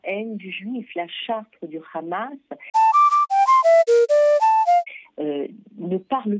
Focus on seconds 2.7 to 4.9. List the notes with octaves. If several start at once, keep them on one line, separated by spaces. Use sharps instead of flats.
A5
D6
D6
G5
C6
E5
A#4
D5
A5
F5